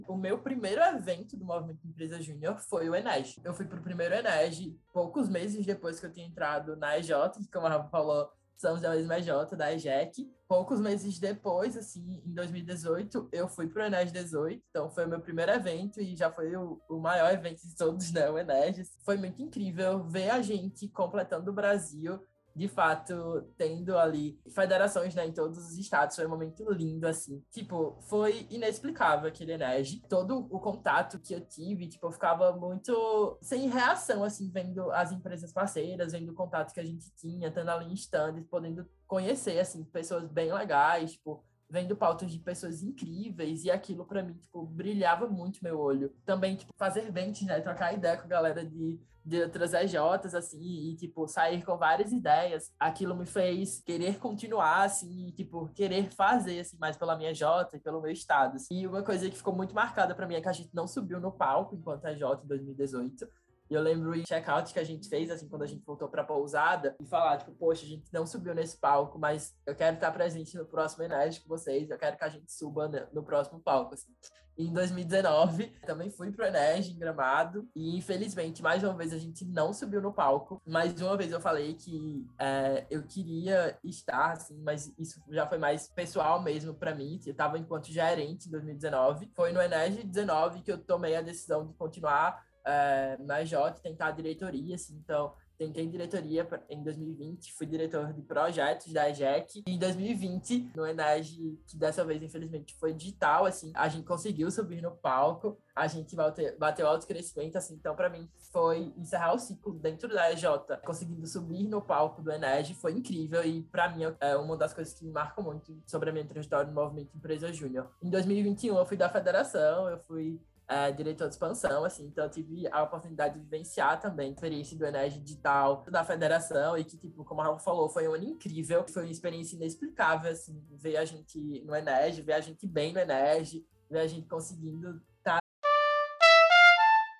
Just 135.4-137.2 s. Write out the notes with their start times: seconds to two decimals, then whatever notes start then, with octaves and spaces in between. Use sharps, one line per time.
135.64 D5
136.21 E5
136.50 F5
136.78 A5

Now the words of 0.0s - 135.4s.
O meu primeiro evento do Movimento Empresa Júnior foi o Enege. Eu fui para o primeiro Enege poucos meses depois que eu tinha entrado na EJ, que como a Rafa falou, somos da mesma EJ, da EJEC. Poucos meses depois, assim, em 2018, eu fui para o Enege 18, então foi o meu primeiro evento e já foi o, o maior evento de todos, né, o Enege. Foi muito incrível ver a gente completando o Brasil de fato, tendo ali federações né, em todos os estados, foi um momento lindo, assim. Tipo, foi inexplicável aquele Enege. Todo o contato que eu tive, tipo, eu ficava muito sem reação, assim, vendo as empresas parceiras, vendo o contato que a gente tinha, estando ali em stands, podendo conhecer, assim, pessoas bem legais, tipo, vendo pautas de pessoas incríveis e aquilo para mim, tipo, brilhava muito meu olho. Também, tipo, fazer eventos, né, trocar ideia com a galera de, de outras EJs, assim, e, tipo, sair com várias ideias. Aquilo me fez querer continuar, assim, e, tipo, querer fazer, assim, mais pela minha J e pelo meu estado. Assim. E uma coisa que ficou muito marcada para mim é que a gente não subiu no palco enquanto EJ em 2018, E eu lembro o check-out que a gente fez, assim, quando a gente voltou pra pousada, e falar, tipo, poxa, a gente não subiu nesse palco, mas eu quero estar presente no próximo Enérgico com vocês, eu quero que a gente suba no próximo palco, assim. E em 2019, também fui pro Enérgico em Gramado, e infelizmente, mais uma vez, a gente não subiu no palco. Mais uma vez eu falei que é, eu queria estar, assim, mas isso já foi mais pessoal mesmo para mim. Eu tava enquanto gerente em 2019. Foi no Enérgico 19 que eu tomei a decisão de continuar é, na EJ, tentar a diretoria, assim, então tentei diretoria em 2020, fui diretor de projetos da EJEC. Em 2020, no Enage, que dessa vez, infelizmente, foi digital, assim, a gente conseguiu subir no palco, a gente bateu, alto crescimento, assim, então para mim foi encerrar o ciclo dentro da EJ, conseguindo subir no palco do Enage, foi incrível e para mim é uma das coisas que me marcam muito sobre a minha trajetória no movimento Empresa Júnior. Em 2021 eu fui da federação, eu fui é, diretor de expansão, assim, então eu tive a oportunidade de vivenciar também a experiência do Enege Digital da federação e que, tipo, como a Rafa falou, foi um ano incrível, foi uma experiência inexplicável, assim, ver a gente no Enege, ver a gente bem no Enege, ver a gente conseguindo tá